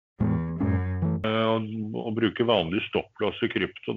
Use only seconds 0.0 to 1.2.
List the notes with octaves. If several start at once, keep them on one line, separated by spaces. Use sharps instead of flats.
E2 A2 G#3 B3
F#2 A2 G#3 C#4
E3 A3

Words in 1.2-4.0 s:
og, og, bruke vanlig stopplås i krypto.